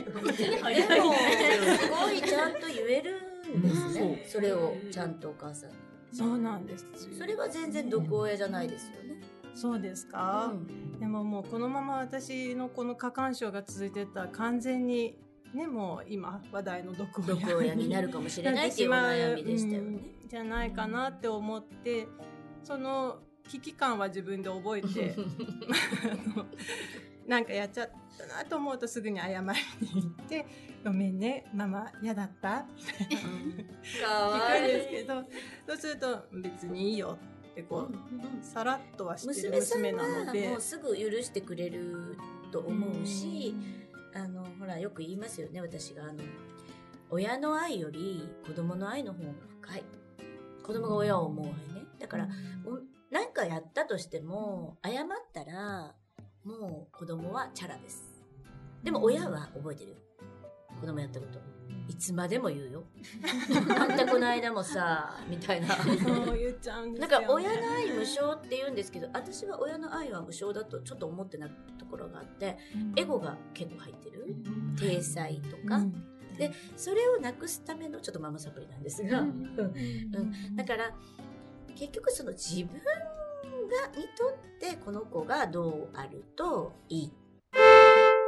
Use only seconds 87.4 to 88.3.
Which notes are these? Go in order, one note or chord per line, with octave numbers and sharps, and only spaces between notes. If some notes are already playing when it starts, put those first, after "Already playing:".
A4 C5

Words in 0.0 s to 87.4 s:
でも、すごいちゃんと言えるんですね。それをちゃんとお母さんに。そうなんです。それは全然毒親じゃないですよ。ね。そうですか、うんでももうこのまま私のこの過干渉が続いてたら完全にねもう今話題の毒親になるかもしれないっていう悩みでしたよ。ね。じゃないかなって思ってその危機感は自分で覚えてなんかやっちゃったなと思うとすぐに謝りに行って「ごめんねママ嫌だった?」みたいなか聞わくんですいい。けどそうすると「別にいいよ」ってこうさらっとはしてる娘なのではもう。すぐ許してくれると思うし、あの、ほら、よく言いますよね、私が。あの、親の愛より子供の愛の方が深い。子供が親を思う愛ね。だから、おなんかやったとしても、謝ったら、もう子供はチャラです。でも親は覚えてるよ。子供やったこと。いつまでも言うよ。あんたこの間もさ、みたいな。そう言っちゃうんですよ、ね。なんか親の愛無償って言うんですけど、私は親の愛は無償だとちょっと思ってないところがあって、エゴが結構入ってる。体裁とか。で、それをなくすためのちょっとママサプリなんですが、うんだから、結局その自分が、にとってこの子がどうあるといいっ